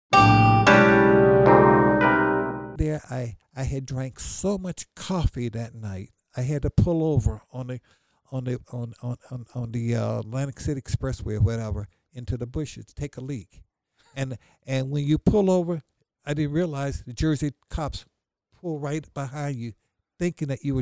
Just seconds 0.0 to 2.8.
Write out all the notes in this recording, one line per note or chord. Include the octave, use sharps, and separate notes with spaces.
A#1 A2 C3 D4 G4
B1 C#3 G3 G#3 C#4 D4 E4 B4
F2 A#2 C4 D#4
C3 A#4 B4